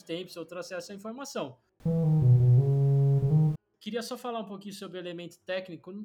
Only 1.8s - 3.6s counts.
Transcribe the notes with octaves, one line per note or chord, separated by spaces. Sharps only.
E3
D#3
B2
B2
C#3
C#3
D#3